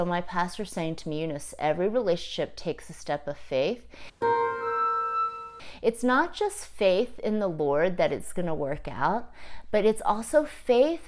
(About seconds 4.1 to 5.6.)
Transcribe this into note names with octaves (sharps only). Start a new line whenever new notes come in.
A#4 C5
E6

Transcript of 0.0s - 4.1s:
my pastor saying to me, Eunice, every relationship takes a step of faith.